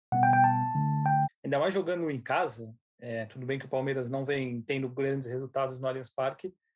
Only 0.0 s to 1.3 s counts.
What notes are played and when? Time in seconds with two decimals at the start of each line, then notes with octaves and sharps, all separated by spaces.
0.12 B2 G3 B3 F#5
0.23 G5
0.33 G5
0.44 A5
0.75 D3 A3
1.06 G5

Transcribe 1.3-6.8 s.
ainda mais jogando em casa, é, tudo bem que o Palmeiras não vem tendo grandes resultados no Allianz Parque,